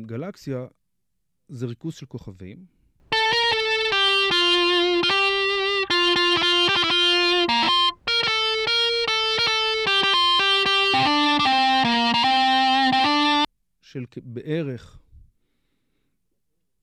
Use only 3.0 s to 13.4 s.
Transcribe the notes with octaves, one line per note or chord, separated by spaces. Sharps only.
A4
A#4
A4
G4
F4
F4
G4
F4
F4
E4
F4
G4
F4
E4
F4
A#3
E4
F4
A#4
A#4
A4
A#4
A4
A#4
A4
G4
G4
F4
G4
G4
C4
D4
D4
C4
A#3
A#3
C4
C4
D4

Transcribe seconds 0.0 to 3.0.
גלקסיה זה ריכוז של כוכבים,